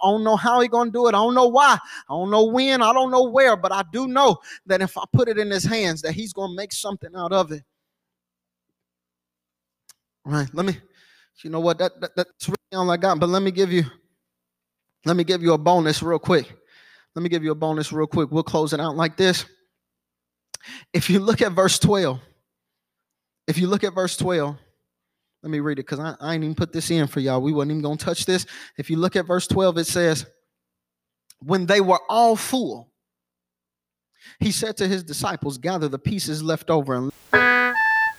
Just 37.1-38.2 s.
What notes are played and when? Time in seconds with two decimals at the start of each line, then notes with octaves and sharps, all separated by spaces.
37.34 B3 G#6
37.75 A5